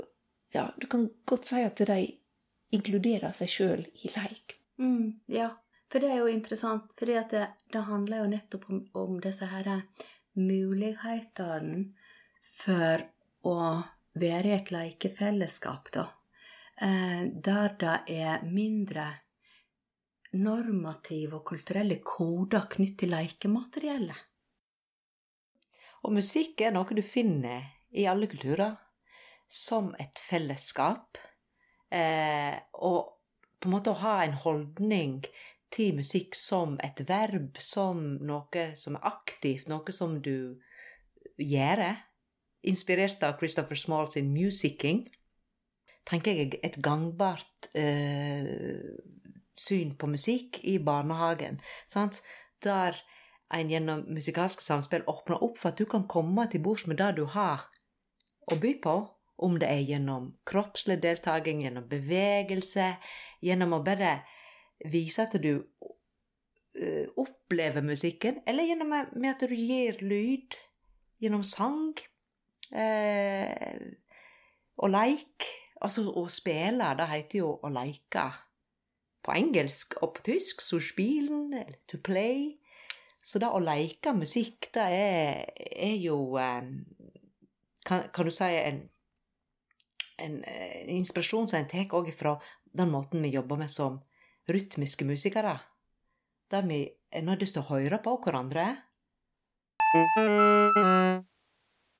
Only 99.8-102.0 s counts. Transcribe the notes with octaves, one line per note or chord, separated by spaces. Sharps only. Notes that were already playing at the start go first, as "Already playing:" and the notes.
Already playing: A5
E3
A3
G#3
E6
G#3
F#3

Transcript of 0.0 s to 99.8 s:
ja, du kan godt si at de inkluderer seg sjøl i leik. Mm, ja, for det er jo interessant, for det, det handler jo nettopp om, om disse her mulighetene for å være i et lekefellesskap, da. Eh, der det er mindre normative og kulturelle koder knyttet til lekemateriellet. Og musikk er noe du finner i alle kulturer som et fellesskap. Eh, og på en måte å ha en holdning til musikk som et verb, som noe som er aktivt, noe som du gjør, inspirert av Christopher Small sin 'Musicking', tenker jeg et gangbart eh, syn på musikk i barnehagen. Sant? Der en gjennom musikalsk samspill åpner opp for at du kan komme til bords med det du har å by på, om det er gjennom kroppslig deltaking, gjennom bevegelse, gjennom å bare vise at du uh, opplever musikken, eller gjennom med at du gir lyd, gjennom sang uh, og leik. Altså å spille, det heter jo å leike på engelsk og på tysk, so spielen, eller to play. Så det å leke musikk, det er, er jo um, kan, kan, du si en, en, en inspirasjon som en tar òg fra den måten vi jobber med som rytmiske musikere. Der vi er nødt til å høre på hverandre eh,